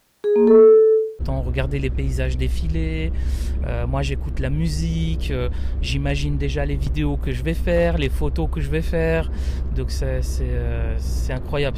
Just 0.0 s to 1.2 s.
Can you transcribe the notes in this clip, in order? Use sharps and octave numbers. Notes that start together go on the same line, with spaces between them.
G#4
A#3
A4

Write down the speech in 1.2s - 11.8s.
temps, regarder les paysages défiler. Euh, moi, j'écoute la musique, j'imagine déjà les vidéos que je vais faire, les photos que je vais faire. Donc c'est incroyable.